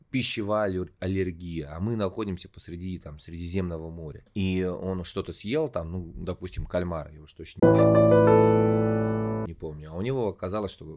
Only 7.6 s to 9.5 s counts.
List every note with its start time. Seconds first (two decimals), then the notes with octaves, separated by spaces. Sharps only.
7.62 A1 A2 E3 B4
7.78 D5
7.95 D5
8.11 B4
8.27 A4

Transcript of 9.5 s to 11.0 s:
не помню. А у него оказалось, что